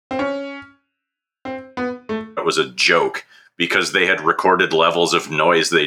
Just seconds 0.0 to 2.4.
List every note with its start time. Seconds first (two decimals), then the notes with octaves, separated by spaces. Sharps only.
0.11 C4
0.19 C#4
1.45 C4
1.77 B3
2.09 A3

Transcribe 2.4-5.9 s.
it was a joke because they had recorded levels of noise they